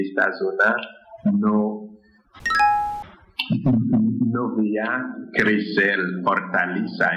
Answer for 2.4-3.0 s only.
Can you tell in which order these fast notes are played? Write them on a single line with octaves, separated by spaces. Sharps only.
A#6 E6 G#6 G#5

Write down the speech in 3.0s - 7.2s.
no veía crecer hortaliza